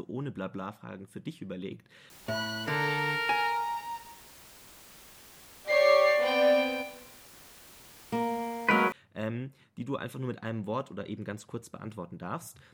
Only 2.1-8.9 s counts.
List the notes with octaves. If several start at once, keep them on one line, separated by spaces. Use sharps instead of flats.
A2 B5 F#6
D3 A4 A#4 A#5
G#5 A#5
G4 C#5 D5 C7
B3 C4 G5
A#3
F#3 G#3 A#3 C#4 A#4 B4